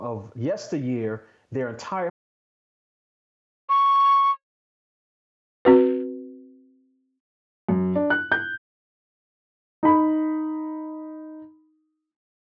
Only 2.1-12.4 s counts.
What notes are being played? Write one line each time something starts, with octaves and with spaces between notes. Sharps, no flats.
C#6
C4 F#4 B4
F#2
D4
F#6
G6
D#4 B5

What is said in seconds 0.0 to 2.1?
of yesteryear, their entire